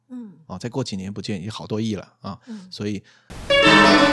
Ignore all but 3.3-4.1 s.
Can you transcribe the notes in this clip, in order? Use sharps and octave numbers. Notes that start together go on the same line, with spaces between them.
C#5
G3 D#4 A4
A3 B3 D4
C#4